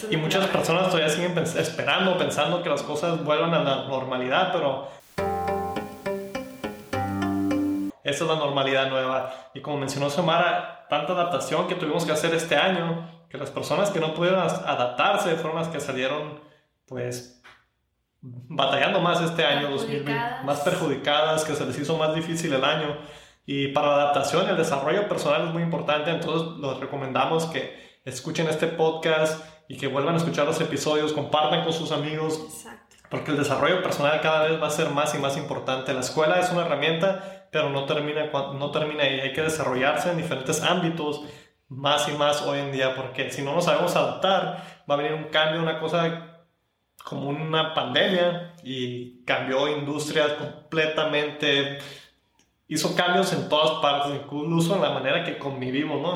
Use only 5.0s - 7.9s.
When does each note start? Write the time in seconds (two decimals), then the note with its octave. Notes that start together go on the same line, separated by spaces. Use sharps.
5.18 F2 G3
5.48 G3
5.76 G#2
6.06 G3
6.35 C4
6.64 G#2
6.93 G2 C4
7.22 F4
7.51 C4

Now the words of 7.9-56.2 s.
esa es la normalidad nueva. Y como mencionó Samara, tanta adaptación que tuvimos que hacer este año, que las personas que no pudieron adaptarse fueron las que salieron, pues, batallando más este año 2020, más perjudicadas, que se les hizo más difícil el año. Y para la adaptación, el desarrollo personal es muy importante, entonces los recomendamos que escuchen este podcast y que vuelvan a escuchar los episodios, compartan con sus amigos. Exacto. Porque el desarrollo personal cada vez va a ser más y más importante. La escuela es una herramienta, pero no termina, no termina ahí. Hay que desarrollarse en diferentes ámbitos más y más hoy en día, porque si no nos sabemos adaptar, va a venir un cambio, una cosa como una pandemia y cambió industrias completamente, hizo cambios en todas partes, incluso en la manera que convivimos, ¿no?